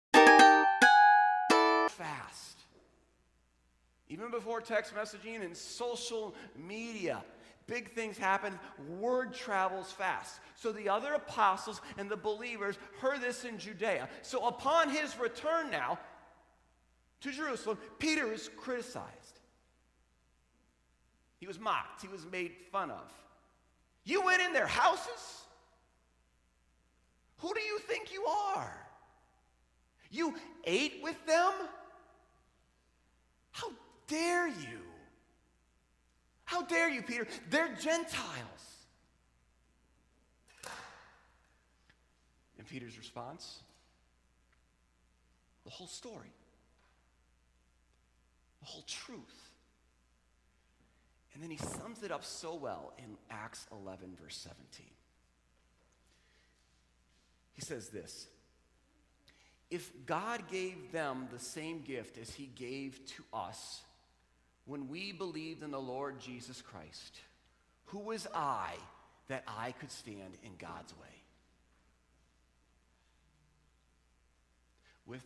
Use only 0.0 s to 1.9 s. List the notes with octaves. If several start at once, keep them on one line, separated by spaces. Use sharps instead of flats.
D#4 G4 A#4 A5
G#5
G5 A5
F#5 G#5
E4 A4 D5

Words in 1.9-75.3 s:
fast. Even before text messaging and social media, big things happen. Word travels fast. So the other apostles and the believers heard this in Judea. So upon his return now to Jerusalem, Peter is criticized. He was mocked, he was made fun of. You went in their houses? Who do you think you are? You ate with them? How dare you? How dare you, Peter? They're Gentiles. And Peter's response? The whole story, the whole truth. And then he sums it up so well in Acts 11, verse 17. He says this If God gave them the same gift as he gave to us when we believed in the Lord Jesus Christ, who was I that I could stand in God's way? With